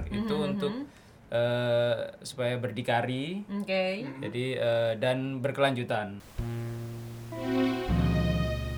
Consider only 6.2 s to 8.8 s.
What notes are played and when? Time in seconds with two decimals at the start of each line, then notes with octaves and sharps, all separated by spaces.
6.38 A#2
7.32 C4 E4 F#4
7.88 C#2 A#2 D3 D#3 F3 D#5